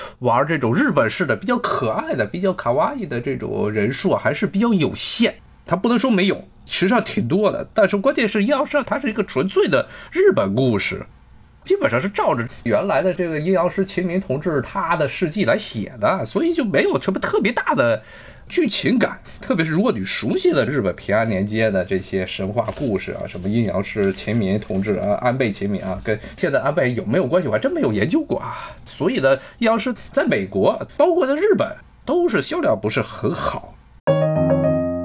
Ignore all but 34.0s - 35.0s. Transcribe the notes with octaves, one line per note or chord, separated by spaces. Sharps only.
D#3 C#5
D#5
F2 D#5
C#5
F2 D#5